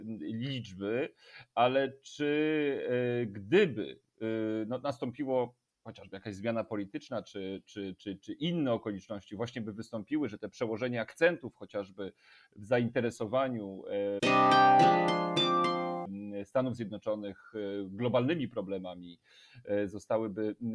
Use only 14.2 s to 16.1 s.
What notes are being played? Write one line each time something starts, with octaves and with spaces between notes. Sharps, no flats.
C3 G3 D4 D#5
G5
F3 G#3 D4 B5
C6
F3 C4 D6
C6